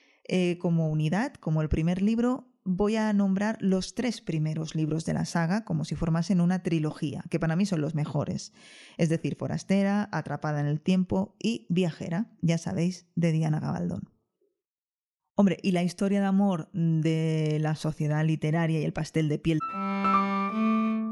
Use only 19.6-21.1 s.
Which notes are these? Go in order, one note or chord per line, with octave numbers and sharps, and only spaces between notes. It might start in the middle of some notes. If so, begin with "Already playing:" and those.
Already playing: E6
G3
E6
D6
A3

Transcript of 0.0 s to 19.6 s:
eh, como unidad, como el primer libro, voy a nombrar los tres primeros libros de la saga como si formasen una trilogía, que para mí son los mejores. Es decir, Forastera, Atrapada en el Tiempo y Viajera, ya sabéis, de Diana Gabaldón. Hombre, y la historia de amor de la sociedad literaria y el pastel de piel